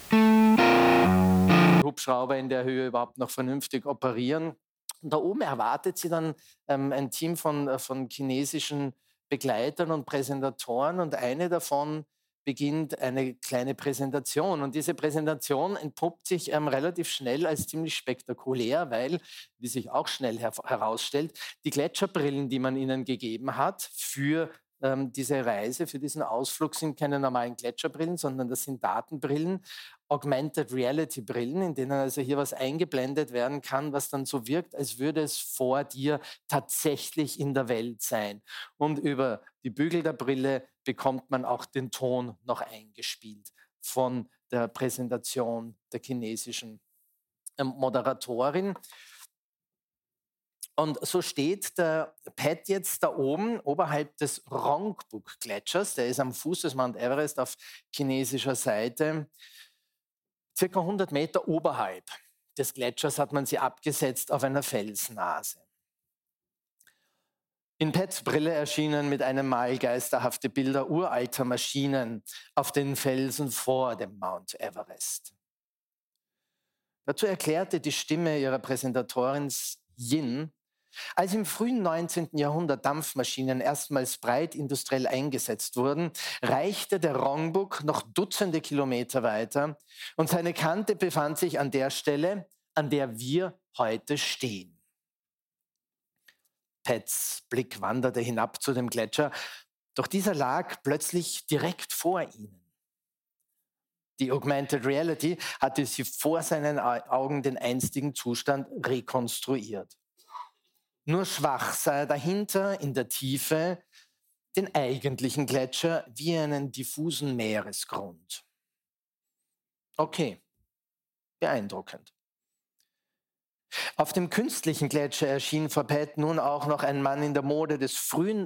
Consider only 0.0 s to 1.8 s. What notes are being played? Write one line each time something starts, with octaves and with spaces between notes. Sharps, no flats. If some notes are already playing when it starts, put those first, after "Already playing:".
A3
C4 F4 A#4
F#2
D3 F3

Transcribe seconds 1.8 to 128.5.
Hubschrauber in der Höhe überhaupt noch vernünftig operieren? Und da oben erwartet sie dann ähm, ein Team von, äh, von chinesischen Begleitern und Präsentatoren und eine davon beginnt eine kleine Präsentation. Und diese Präsentation entpuppt sich ähm, relativ schnell als ziemlich spektakulär, weil, wie sich auch schnell her herausstellt, die Gletscherbrillen, die man ihnen gegeben hat für ähm, diese Reise, für diesen Ausflug sind keine normalen Gletscherbrillen, sondern das sind Datenbrillen, Augmented Reality Brillen, in denen also hier was eingeblendet werden kann, was dann so wirkt, als würde es vor dir tatsächlich in der Welt sein. Und über die Bügel der Brille bekommt man auch den Ton noch eingespielt von der Präsentation der chinesischen ähm, Moderatorin. Und so steht der Pat jetzt da oben, oberhalb des Rongbuk-Gletschers. Der ist am Fuß des Mount Everest auf chinesischer Seite. Circa 100 Meter oberhalb des Gletschers hat man sie abgesetzt auf einer Felsnase. In Pets Brille erschienen mit einem Mal geisterhafte Bilder uralter Maschinen auf den Felsen vor dem Mount Everest. Dazu erklärte die Stimme ihrer Präsentatorin Yin, als im frühen 19. Jahrhundert Dampfmaschinen erstmals breit industriell eingesetzt wurden, reichte der Rongbuk noch Dutzende Kilometer weiter und seine Kante befand sich an der Stelle, an der wir heute stehen. Pets Blick wanderte hinab zu dem Gletscher, doch dieser lag plötzlich direkt vor ihnen. Die Augmented Reality hatte sie vor seinen Augen den einstigen Zustand rekonstruiert. Nur schwach sah er dahinter in der Tiefe den eigentlichen Gletscher wie einen diffusen Meeresgrund. Okay, beeindruckend. Auf dem künstlichen Gletscher erschien vor Pett nun auch noch ein Mann in der Mode des frühen